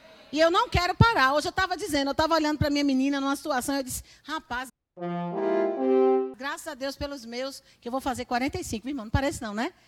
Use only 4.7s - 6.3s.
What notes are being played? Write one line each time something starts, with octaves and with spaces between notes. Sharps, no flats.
F3
G#3 A#3 E4 F4 G4
C4 G4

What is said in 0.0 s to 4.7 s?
E eu não quero parar. Hoje eu estava dizendo, eu estava olhando para minha menina numa situação, eu disse, rapaz,